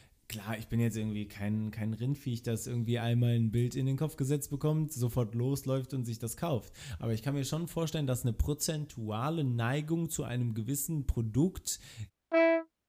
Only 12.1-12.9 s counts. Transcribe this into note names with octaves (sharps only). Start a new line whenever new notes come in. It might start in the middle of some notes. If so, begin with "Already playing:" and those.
E4